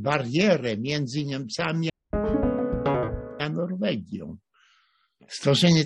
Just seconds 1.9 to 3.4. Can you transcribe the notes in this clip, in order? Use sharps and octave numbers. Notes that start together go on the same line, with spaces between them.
F#2 G#3
A3
B2
C#4
C#3 B3
B3
B2
C#3
B2
A2
C#3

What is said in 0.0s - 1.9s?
barierę między Niemcami